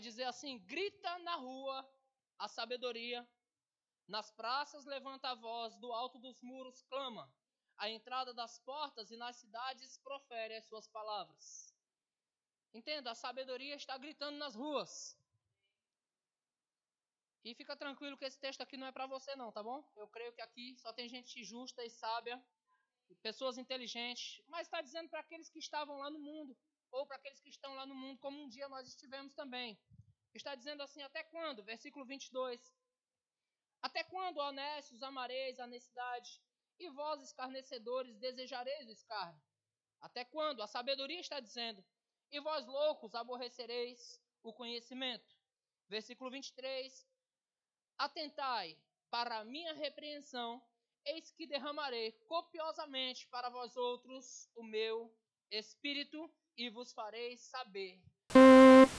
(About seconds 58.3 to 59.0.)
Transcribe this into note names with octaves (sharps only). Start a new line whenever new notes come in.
C4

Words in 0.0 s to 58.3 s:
dizer assim: grita na rua a sabedoria, nas praças levanta a voz, do alto dos muros clama, à entrada das portas e nas cidades profere as suas palavras. Entenda, a sabedoria está gritando nas ruas. E fica tranquilo que esse texto aqui não é para você não, tá bom? Eu creio que aqui só tem gente justa e sábia, pessoas inteligentes, mas está dizendo para aqueles que estavam lá no mundo, ou para aqueles que estão lá no mundo, como um dia nós estivemos também. Está dizendo assim, até quando? Versículo 22. Até quando, honestos, amareis a necessidade, e vós, escarnecedores, desejareis o escárnio? Até quando? A sabedoria está dizendo, e vós loucos aborrecereis o conhecimento. Versículo 23. Atentai para a minha repreensão, eis que derramarei copiosamente para vós outros o meu espírito e vos farei saber